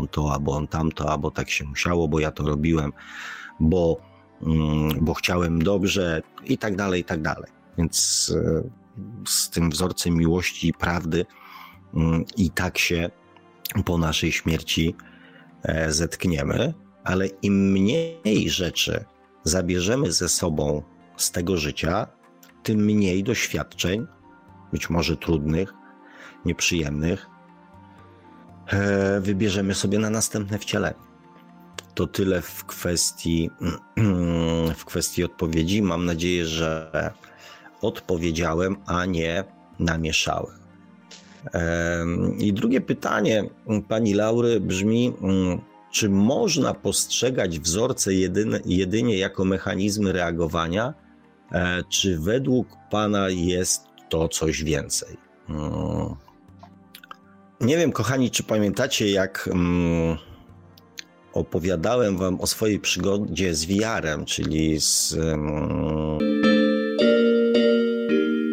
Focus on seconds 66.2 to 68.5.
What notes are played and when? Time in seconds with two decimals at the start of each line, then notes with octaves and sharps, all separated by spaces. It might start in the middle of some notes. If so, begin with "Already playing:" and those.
Already playing: A3 D4 A4 C5
66.43 A3 D4 A4 C5
66.99 A#3 F#4 A#4 D5
67.54 A#3 F#4 A#4 D5
68.09 A#3 D#4 G4